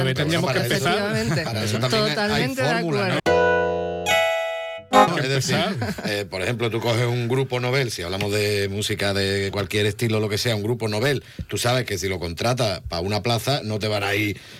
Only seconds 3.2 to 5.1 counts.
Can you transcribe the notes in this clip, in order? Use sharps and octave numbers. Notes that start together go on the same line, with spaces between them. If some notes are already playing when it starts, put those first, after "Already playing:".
F2 B4
E5 F#5 G#5
G#3 C4 F#4 G#4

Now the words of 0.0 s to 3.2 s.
Vez tendríamos que empezar. Para eso hay- Totalmente hay de acuerdo.